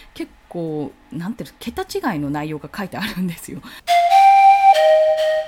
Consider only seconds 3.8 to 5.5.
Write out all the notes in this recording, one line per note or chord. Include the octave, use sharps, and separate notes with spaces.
F5
G5
D#5
D#5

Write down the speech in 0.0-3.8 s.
結構なんていうの桁違いの内容が書いてあるんですよ